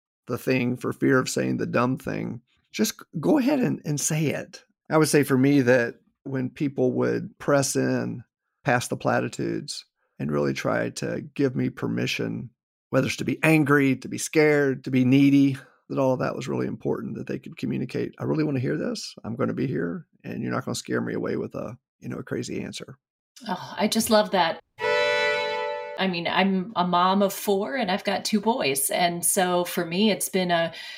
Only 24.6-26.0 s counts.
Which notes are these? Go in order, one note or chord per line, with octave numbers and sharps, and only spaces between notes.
A4 B4 D5